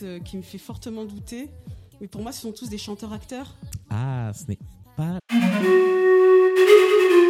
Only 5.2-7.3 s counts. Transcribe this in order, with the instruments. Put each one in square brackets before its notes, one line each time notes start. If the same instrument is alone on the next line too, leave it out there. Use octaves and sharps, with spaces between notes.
[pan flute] A#3
F#3
G#3
F#4
F#4
G#4
F#4
G#4
F#4
F4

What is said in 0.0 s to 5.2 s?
euh, qui me fait fortement douter. Mais pour moi, ce sont tous des chanteurs-acteurs. Ah, ce n'est pas